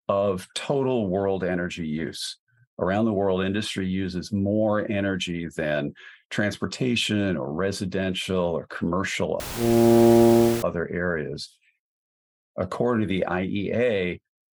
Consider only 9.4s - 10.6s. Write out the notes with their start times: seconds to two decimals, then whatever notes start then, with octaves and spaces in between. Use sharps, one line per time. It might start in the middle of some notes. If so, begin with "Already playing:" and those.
9.58 A#2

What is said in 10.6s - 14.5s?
other areas. According to the IEA,